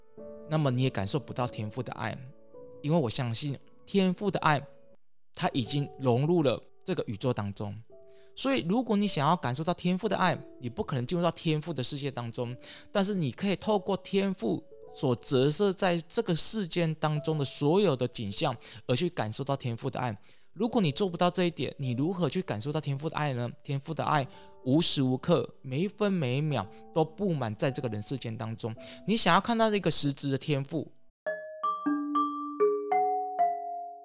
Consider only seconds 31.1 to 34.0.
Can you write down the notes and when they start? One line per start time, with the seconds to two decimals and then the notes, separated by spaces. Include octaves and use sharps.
31.27 D#5
31.63 D6
31.86 D4
32.15 D6
32.60 G#4
32.92 F#5
33.39 F5